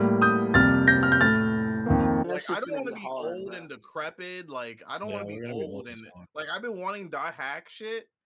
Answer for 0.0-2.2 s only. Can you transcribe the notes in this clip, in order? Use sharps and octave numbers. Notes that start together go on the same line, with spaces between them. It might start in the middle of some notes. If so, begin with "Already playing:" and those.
Already playing: A2 G3 A#3
D#6 G6
F2 C3 G3 A#3 F6 A6
G6 A#6
F6
G6
A2 A3 F6 A6
F2 D#3 A#3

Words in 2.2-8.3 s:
Mm, Like I don't want to be be hard, old bro. and decrepit. Like I don't Yeah, want to be gonna be old old and fuck. like I've been wanting to hack shit